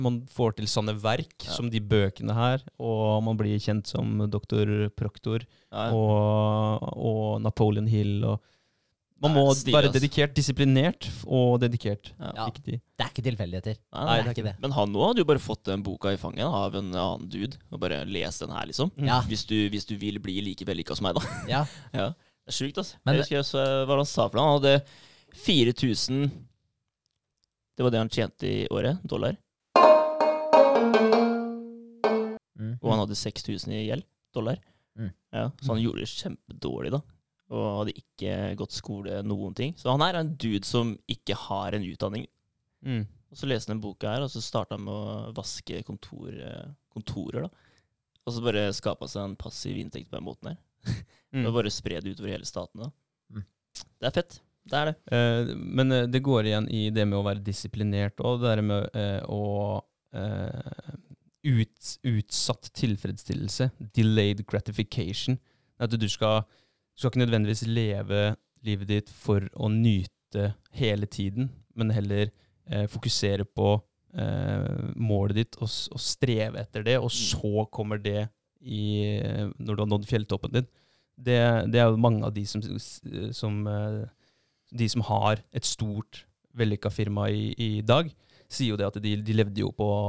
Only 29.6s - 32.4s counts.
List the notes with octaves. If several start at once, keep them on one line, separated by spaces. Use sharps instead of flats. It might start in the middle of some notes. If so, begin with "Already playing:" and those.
F4
D#4
D#4
D#4
C#4
A#3
A3
A#3
A3